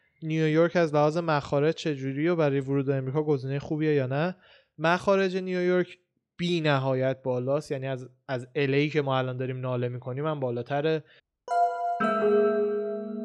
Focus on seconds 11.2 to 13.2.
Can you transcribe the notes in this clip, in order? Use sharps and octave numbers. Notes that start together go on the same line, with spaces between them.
B4 F5
G#3 A#3 E5 E6 G6
G#4